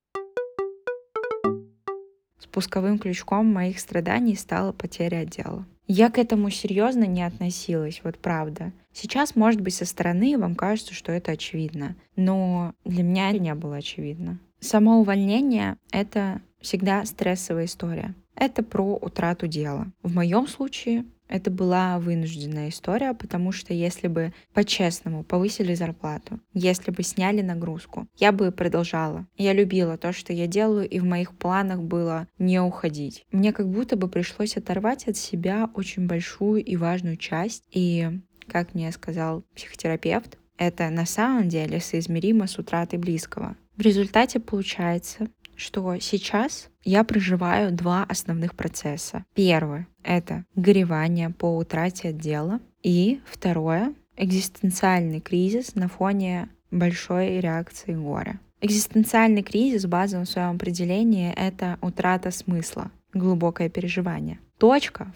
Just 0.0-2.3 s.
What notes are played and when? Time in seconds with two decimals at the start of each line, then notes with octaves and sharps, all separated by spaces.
0.15 G4
0.37 B4
0.59 G4
0.87 B4
1.16 A4
1.23 B4
1.31 A4
1.44 A2 A3 G4
1.88 G4